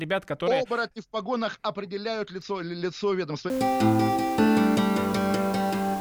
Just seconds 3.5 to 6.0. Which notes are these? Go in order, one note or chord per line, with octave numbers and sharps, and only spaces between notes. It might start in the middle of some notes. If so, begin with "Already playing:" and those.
Already playing: C4
G4
A2
G4
G4
A3 D4
G3
G3
G2
G3
G2
G3
G2